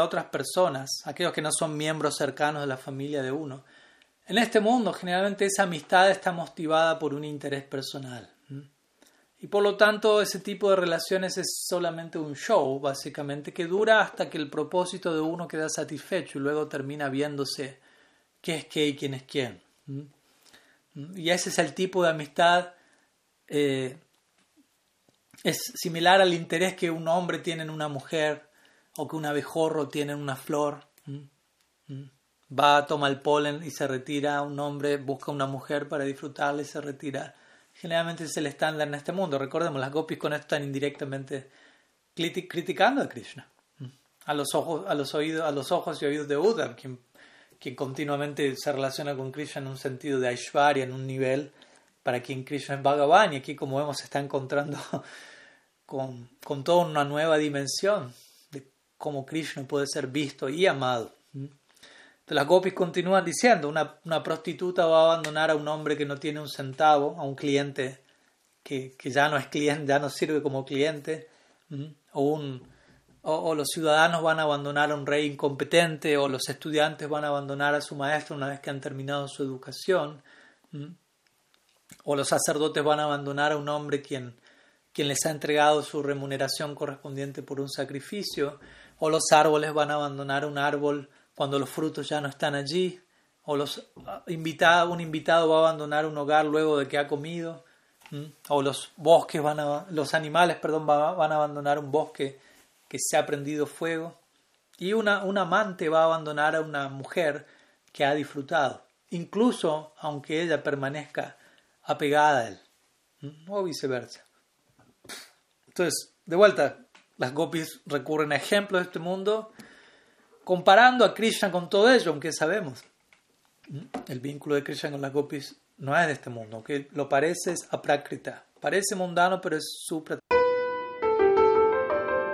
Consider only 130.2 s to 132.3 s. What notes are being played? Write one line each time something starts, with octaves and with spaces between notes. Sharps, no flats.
B4
A4
G4
A4
A4
C5
D5
C5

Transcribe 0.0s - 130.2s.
otras personas, aquellos que no son miembros cercanos de la familia de uno, en este mundo generalmente esa amistad está motivada por un interés personal. Y por lo tanto ese tipo de relaciones es solamente un show, básicamente, que dura hasta que el propósito de uno queda satisfecho y luego termina viéndose qué es qué y quién es quién. Y ese es el tipo de amistad, eh, es similar al interés que un hombre tiene en una mujer o que un abejorro tiene en una flor. Va, toma el polen y se retira, un hombre busca una mujer para disfrutarla y se retira. Generalmente es el estándar en este mundo. Recordemos, las gopis con esto están indirectamente criticando a Krishna. A los ojos, a los oídos, a los ojos y oídos de Uddhav, quien quien continuamente se relaciona con Krishna en un sentido de Aishwarya, en un nivel para quien Krishna es Bhagavan, y aquí como vemos se está encontrando con, con toda una nueva dimensión de cómo Krishna puede ser visto y amado. Las gopis continúan diciendo, una, una, prostituta va a abandonar a un hombre que no tiene un centavo, a un cliente que, que ya no es cliente, ya no sirve como cliente, o un o, los ciudadanos van a abandonar a un rey incompetente, o los estudiantes van a abandonar a su maestro una vez que han terminado su educación, o los sacerdotes van a abandonar a un hombre quien, quien les ha entregado su remuneración correspondiente por un sacrificio, o los árboles van a abandonar un árbol cuando los frutos ya no están allí, o los ah, un invitado va a abandonar un hogar luego de que ha comido, o los bosques van a, los animales, perdón, van a abandonar un bosque que se ha prendido fuego, y una, un amante va a abandonar a una mujer que ha disfrutado, incluso aunque ella permanezca apegada a él, o viceversa. Entonces, de vuelta, las gopis recurren a ejemplos de este mundo, comparando a Krishna con todo ello, aunque sabemos, el vínculo de Krishna con las gopis no es de este mundo, aunque lo parece es aprakrita, parece mundano, pero es supra